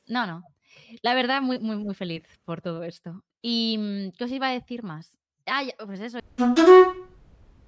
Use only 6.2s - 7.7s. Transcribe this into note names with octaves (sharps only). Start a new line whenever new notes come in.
B3
E4
F#4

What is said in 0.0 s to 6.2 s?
No, no. La verdad, muy, muy, muy feliz por todo esto. ¿Y mm, qué os iba a decir más? Ah, pues eso,